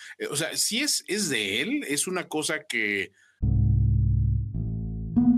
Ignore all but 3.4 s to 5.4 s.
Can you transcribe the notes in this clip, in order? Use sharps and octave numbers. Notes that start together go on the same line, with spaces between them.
C2 G#2
A1
A#3 B3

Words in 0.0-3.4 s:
Eh, o sea, si es, es de él, es una cosa que,